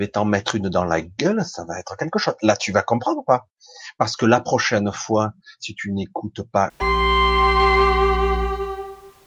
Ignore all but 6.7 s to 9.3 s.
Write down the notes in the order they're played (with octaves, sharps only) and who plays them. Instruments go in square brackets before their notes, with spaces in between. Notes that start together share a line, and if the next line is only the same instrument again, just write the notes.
[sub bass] A#1 [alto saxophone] G4 [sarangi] C6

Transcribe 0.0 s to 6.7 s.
vais t'en mettre une dans la gueule, ça va être quelque chose. Là, tu vas comprendre pas, parce que la prochaine fois, si tu n'écoutes pas,